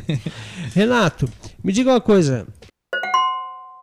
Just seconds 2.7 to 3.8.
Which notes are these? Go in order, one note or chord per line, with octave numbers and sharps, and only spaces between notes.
C5
F#5
C6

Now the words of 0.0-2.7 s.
é, Renato, me diga uma coisa.